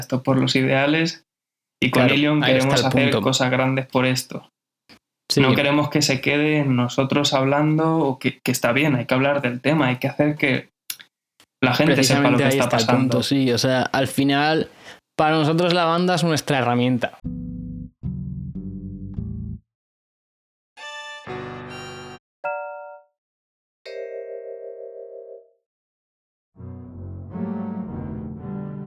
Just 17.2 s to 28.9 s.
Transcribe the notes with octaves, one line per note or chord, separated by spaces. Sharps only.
G#1 D2 F3 B3
A#1 D#2 C#3 F#3
F#1 G2 F#3
A1 D#2 A2 G3
D5 A5
G1 B2 D4 D#4 F#4
G5 F6
D5 F#5 A#5 F6 E7
G4 A#4 C5 C#5 D#5 E5
F#2 B2
F#1
G#2 F#3 G3 A3 A#3
F1 D2 B2 D#3
B2 D3 G3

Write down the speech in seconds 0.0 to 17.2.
esto es por los ideales y con Ilion queremos hacer cosas grandes por esto. No queremos que se quede nosotros hablando o que, está bien, hay que hablar del tema, hay que hacer que la gente sepa lo que está, pasando. sí, o sea, al final, para nosotros la banda es nuestra herramienta.